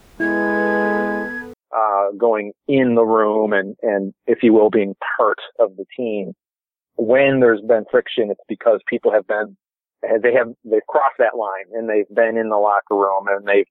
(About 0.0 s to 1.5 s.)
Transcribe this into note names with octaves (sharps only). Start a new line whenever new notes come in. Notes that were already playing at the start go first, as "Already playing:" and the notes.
G#3 B3 E4 A4 B4 G#6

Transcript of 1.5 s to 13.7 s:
uh, going in the room and, and, if you will, being part of the team. When there's been friction, it's because people have been, they have, they've crossed that line and they've been in the locker room and they've